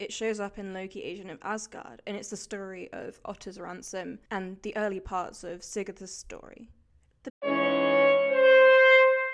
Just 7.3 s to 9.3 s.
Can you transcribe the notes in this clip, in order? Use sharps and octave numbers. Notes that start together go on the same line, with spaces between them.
G#2 E3 G#3 C#4 C#5
C5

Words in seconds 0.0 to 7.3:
It shows up in Loki Agent of Asgard, and it's the story of Otter's ransom and the early parts of Sigurd's story. The